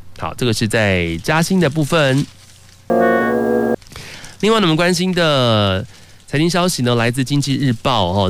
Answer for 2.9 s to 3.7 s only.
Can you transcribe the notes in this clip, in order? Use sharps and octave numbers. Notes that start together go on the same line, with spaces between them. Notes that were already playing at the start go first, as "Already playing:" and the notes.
Already playing: F#2 F3 A#3
F#4
C#2 B2 A#3